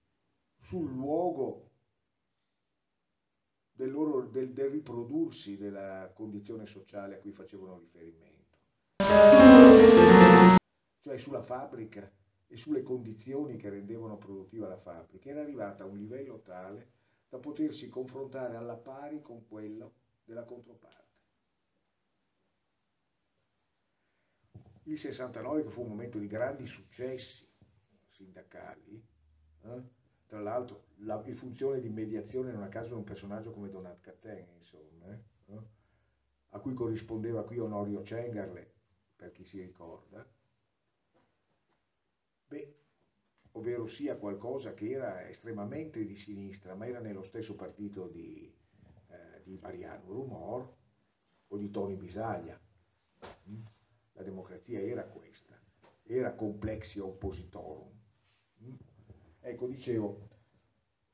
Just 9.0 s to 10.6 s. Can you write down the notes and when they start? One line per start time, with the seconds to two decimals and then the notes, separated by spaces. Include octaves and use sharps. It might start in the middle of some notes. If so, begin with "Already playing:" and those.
Already playing: G3
9.10 G#3
9.32 C#4
9.40 C4
9.47 B3
9.55 A#3
9.62 A3
9.79 A#3
9.97 F3
10.08 F#3
10.20 F3
10.33 F#3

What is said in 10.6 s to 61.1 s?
cioè sulla fabbrica e sulle condizioni che rendevano produttiva la fabbrica, era arrivata a un livello tale da potersi confrontare alla pari con quello della controparte. Il 69 che fu un momento di grandi successi sindacali, eh? Tra l'altro, la funzione di mediazione non a caso un personaggio come Donat Cattin, insomma, eh? a cui corrispondeva qui Onorio Cengarle, per chi si ricorda, beh, ovvero sia qualcosa che era estremamente di sinistra, ma era nello stesso partito di, eh, di Mariano Rumor o di Tony Bisaglia. Mm? La democrazia era questa, era complexia oppositorum. Ecco, dicevo,